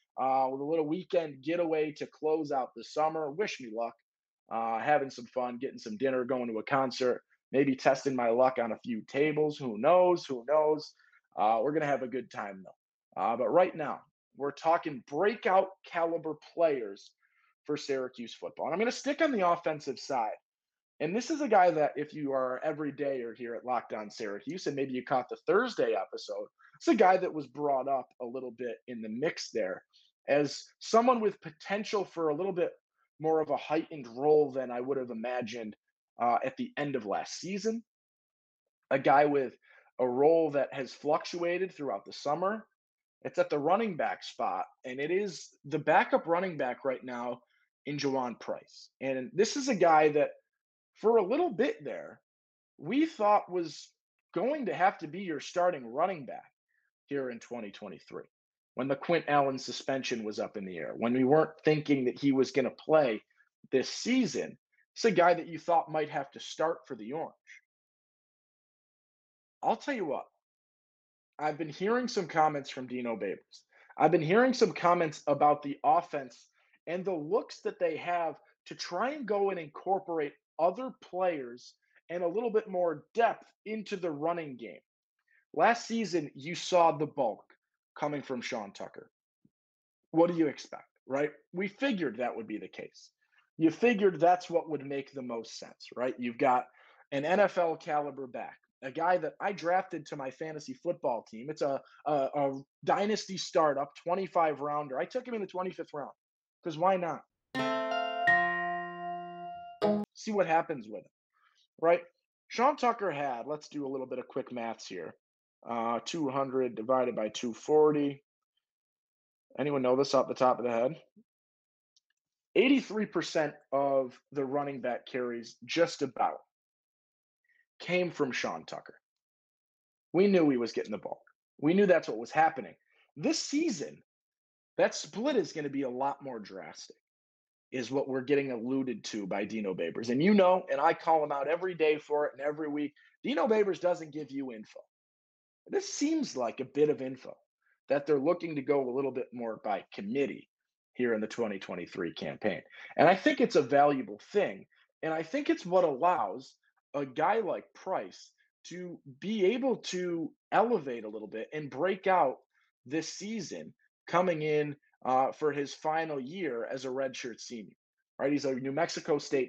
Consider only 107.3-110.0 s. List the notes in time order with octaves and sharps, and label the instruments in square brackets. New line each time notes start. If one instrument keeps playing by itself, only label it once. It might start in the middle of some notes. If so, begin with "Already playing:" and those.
[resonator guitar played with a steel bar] A3 C4
[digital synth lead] F5
[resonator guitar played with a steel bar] F3 [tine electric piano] A#6
[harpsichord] G#2 E3 G#3